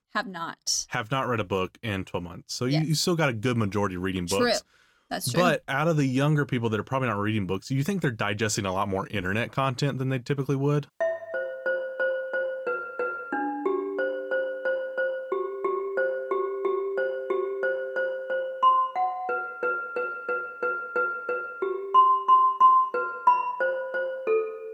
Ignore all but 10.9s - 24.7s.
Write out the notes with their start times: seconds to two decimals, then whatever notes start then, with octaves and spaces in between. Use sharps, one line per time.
11.01 E5
11.34 C5
11.66 C5
12.00 C5
12.33 C5
12.67 B4
12.99 B4
13.32 D4
13.66 G4
13.99 C5
14.31 C5
14.65 C5
14.98 C5
15.32 G4
15.65 G4
15.97 C5
16.31 G4
16.65 G4
16.98 C5
17.30 G4
17.63 C5
17.96 C5
18.30 C5
18.63 C6
18.96 F#5
19.29 B4
19.63 B4
19.96 B4
20.29 B4
20.63 B4
20.96 B4
21.29 B4
21.62 G4
21.94 C6
22.28 C6
22.60 C6
22.94 B4
23.27 B5
23.60 C5
23.94 C5
24.27 A4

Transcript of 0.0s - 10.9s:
have not. have not read a book in 12 months. So Yes. you, you still got a good majority reading True. books. That's true. But out of the younger people that are probably not reading books, you think they're digesting a lot more internet content than they typically would?